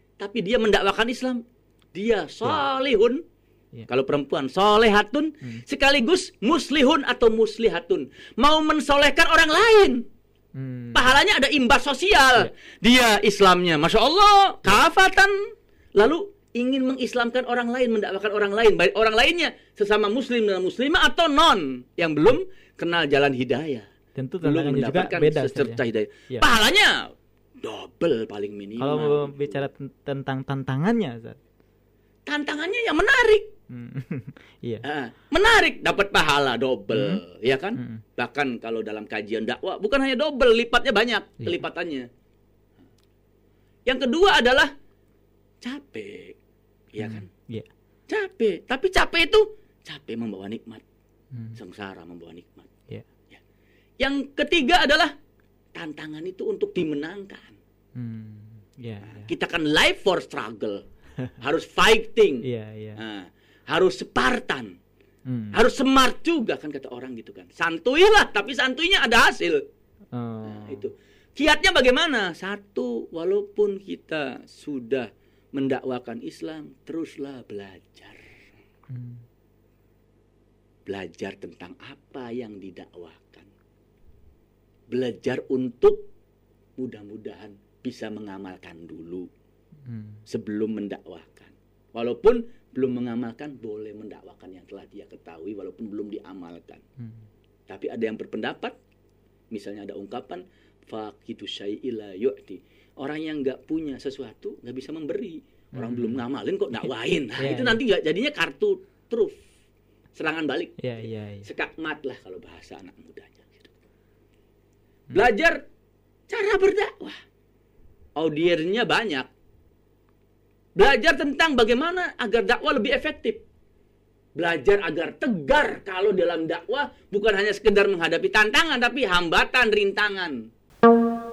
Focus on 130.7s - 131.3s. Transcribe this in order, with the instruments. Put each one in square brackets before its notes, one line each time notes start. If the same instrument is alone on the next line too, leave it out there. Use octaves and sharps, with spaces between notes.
[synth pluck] A#3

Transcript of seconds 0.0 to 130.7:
Tapi dia mendakwakan Islam, dia solihun. Ya. Kalau perempuan solehatun, sekaligus muslihun atau muslihatun, mau mensolehkan orang lain. Hmm. pahalanya ada imbas sosial. Dia Islamnya, masya Allah, kafatan. Lalu ingin mengislamkan orang lain, mendakwakan orang lain, baik orang lainnya sesama muslim dan muslimah atau non yang belum kenal jalan hidayah. Tentu belum tantangannya juga mendapatkan beda, ya. hidayah. Iya. Pahalanya double paling minimal. Kalau mau bicara ten- tentang tantangannya, Ustadz. tantangannya yang menarik. Hmm. Iya. Ah, menarik dapat pahala double, ya kan? Hmm. Bahkan kalau dalam kajian dakwah bukan hanya double, lipatnya banyak Iya. kelipatannya. Yang kedua adalah capek, ya kan? Iya. Capek, tapi capek itu capek membawa nikmat, Hmm. sengsara membawa nikmat. Iya. Ya. Yang ketiga adalah tantangan itu untuk dimenangkan. Hmm. Iya. iya. Kita kan live for struggle, harus fighting, Iya, iya. Ah, harus Spartan. Hmm. Harus smart juga kan kata orang gitu kan. Santuy lah, tapi santuinya ada hasil. Oh. Nah, itu. Kiatnya bagaimana? Satu, walaupun kita sudah mendakwakan Islam, teruslah belajar. Hmm. Belajar tentang apa yang didakwakan. Belajar untuk mudah-mudahan bisa mengamalkan dulu Hmm. sebelum mendakwahkan. Walaupun belum mengamalkan, boleh mendakwakan yang telah dia ketahui walaupun belum diamalkan. Hmm. Tapi ada yang berpendapat, misalnya ada ungkapan faqidu syai'i la yu'ti. Orang yang nggak punya sesuatu nggak bisa memberi. Orang belum ngamalin kok dakwain. Nah, Iya, itu iya. nanti jadinya kartu truf. Serangan balik. Iya, iya, iya. Sekakmat lah kalau bahasa anak mudanya. gitu. Belajar cara berdakwah. Audiennya banyak. Belajar tentang bagaimana agar dakwah lebih efektif. Belajar agar tegar kalau dalam dakwah bukan hanya sekedar menghadapi tantangan tapi hambatan, rintangan